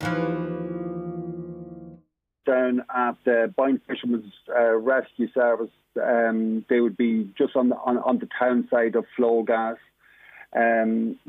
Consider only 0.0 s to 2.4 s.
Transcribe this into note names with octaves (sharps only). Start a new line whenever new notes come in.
D#2 E3 F3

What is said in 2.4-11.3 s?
down at the Fishermen's uh, Rescue Service. Um, they would be just on the on, on the town side of Flow Gas. Um,